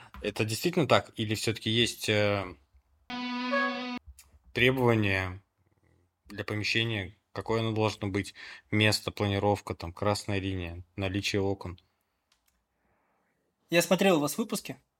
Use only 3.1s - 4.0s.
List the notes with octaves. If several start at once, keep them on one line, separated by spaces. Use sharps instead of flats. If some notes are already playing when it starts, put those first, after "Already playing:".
Already playing: B3
C#5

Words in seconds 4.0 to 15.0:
требования для помещения, какое оно должно быть, место, планировка, там, красная линия, наличие окон? Я смотрел у вас выпуски,